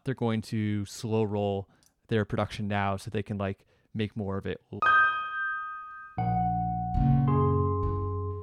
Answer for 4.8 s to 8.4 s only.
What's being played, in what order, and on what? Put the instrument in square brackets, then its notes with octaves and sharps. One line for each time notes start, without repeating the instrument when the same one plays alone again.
[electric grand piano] D#6 G6
[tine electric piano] A#1 F#5
[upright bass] A#2 C#3
[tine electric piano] F#2 G#4 C6
[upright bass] E3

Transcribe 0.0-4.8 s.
They're going to slow roll their production now so they can like make more of it,